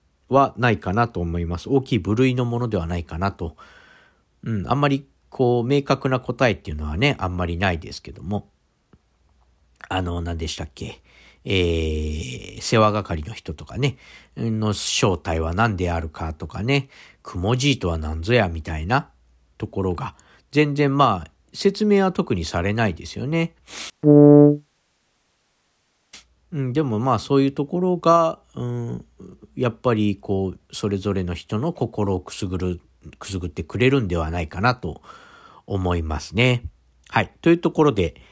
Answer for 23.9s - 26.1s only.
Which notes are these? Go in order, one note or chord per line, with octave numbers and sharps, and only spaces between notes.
D3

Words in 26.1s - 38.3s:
うん、でもまあそういうところが、うん、やっぱりこう、それぞれの人の心をくすぐる、くすぐってくれるんではないかなと思いますね。はい。というところで、